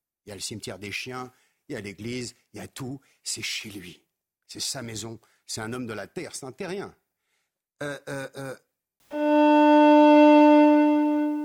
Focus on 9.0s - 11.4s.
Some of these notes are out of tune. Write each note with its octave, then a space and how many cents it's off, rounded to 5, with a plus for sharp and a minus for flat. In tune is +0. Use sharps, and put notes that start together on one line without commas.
D4 +30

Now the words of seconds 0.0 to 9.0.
Il y a le cimetière des chiens, il y a l'église, il y a tout, c'est chez lui. C'est sa maison, c'est un homme de la terre, c'est un terrien. Euh, euh,